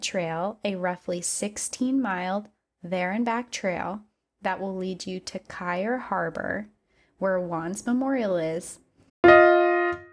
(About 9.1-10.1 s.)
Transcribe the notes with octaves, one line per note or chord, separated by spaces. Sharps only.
F4 D#5